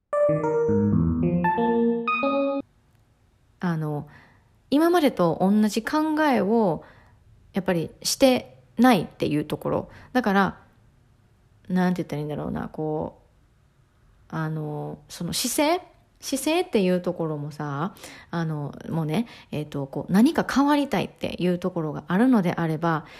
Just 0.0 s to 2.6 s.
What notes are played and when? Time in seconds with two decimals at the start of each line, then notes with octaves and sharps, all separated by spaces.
0.13 D5
0.29 D#3
0.43 A#4
0.69 G#2
0.92 E2
1.23 F3
1.44 A5
1.58 A#3
2.08 D#6
2.23 C#4